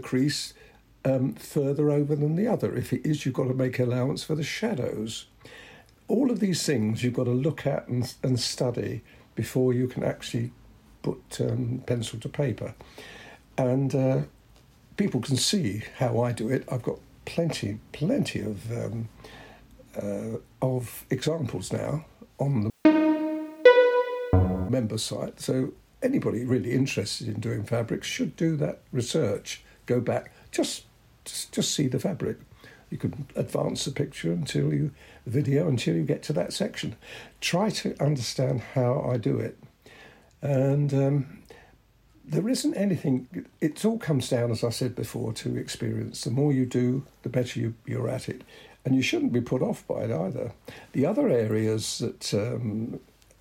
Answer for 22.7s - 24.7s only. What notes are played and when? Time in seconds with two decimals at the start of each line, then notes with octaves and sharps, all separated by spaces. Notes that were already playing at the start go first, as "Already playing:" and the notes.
22.85 D#4
23.65 B4
24.33 F#2